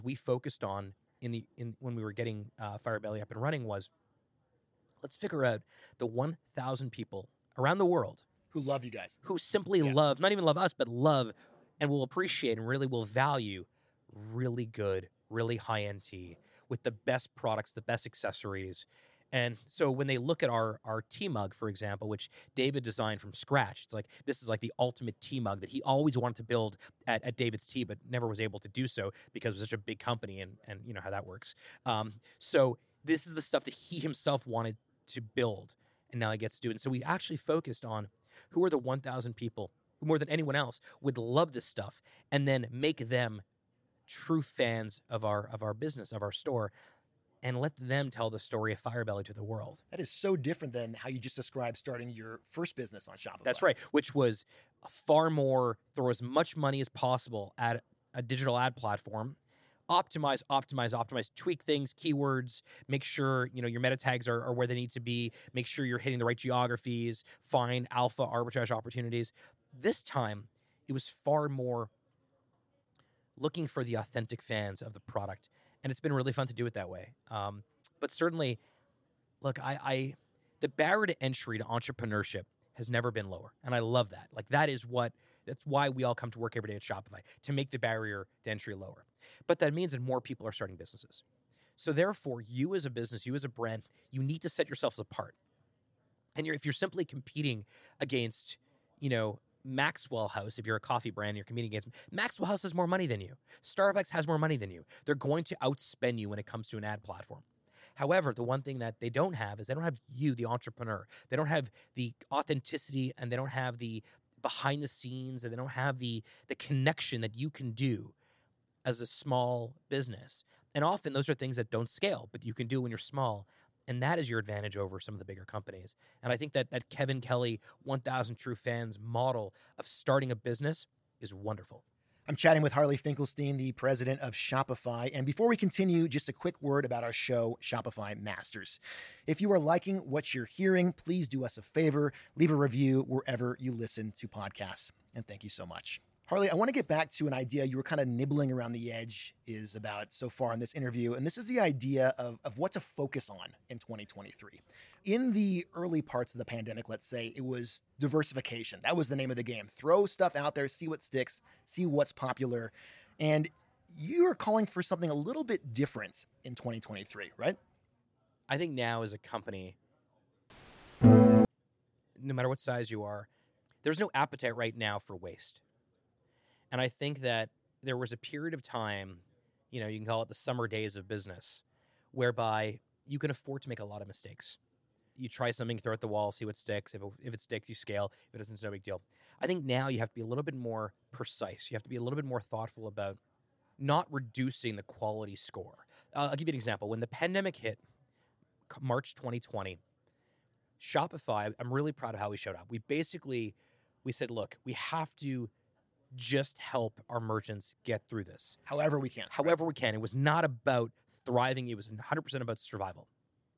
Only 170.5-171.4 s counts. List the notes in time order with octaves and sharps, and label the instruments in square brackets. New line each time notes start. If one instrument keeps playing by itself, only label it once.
[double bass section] A2 [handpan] B3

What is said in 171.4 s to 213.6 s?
no matter what size you are, there's no appetite right now for waste. And I think that there was a period of time, you know, you can call it the summer days of business, whereby you can afford to make a lot of mistakes. You try something, throw it at the wall, see what sticks. If it, if it sticks, you scale. If it doesn't, it's no big deal. I think now you have to be a little bit more precise. You have to be a little bit more thoughtful about not reducing the quality score. Uh, I'll give you an example. When the pandemic hit, March 2020, Shopify, I'm really proud of how we showed up. We basically we said, look, we have to just help our merchants get through this. However, we can. However, we can. It was not about thriving, it was 100% about survival.